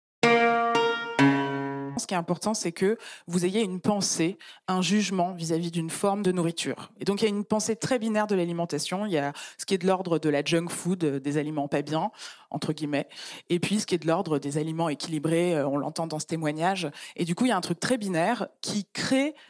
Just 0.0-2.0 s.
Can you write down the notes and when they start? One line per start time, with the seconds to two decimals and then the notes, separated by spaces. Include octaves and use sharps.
0.23 A#3
0.75 A#4
1.19 C#3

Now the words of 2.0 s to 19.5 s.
Ce qui est important, c'est que vous ayez une pensée, un jugement vis-à-vis d'une forme de nourriture. Et donc il y a une pensée très binaire de l'alimentation. Il y a ce qui est de l'ordre de la junk food, euh, des aliments pas bien entre guillemets, et puis ce qui est de l'ordre des aliments équilibrés. Euh, on l'entend dans ce témoignage. Et du coup, il y a un truc très binaire qui crée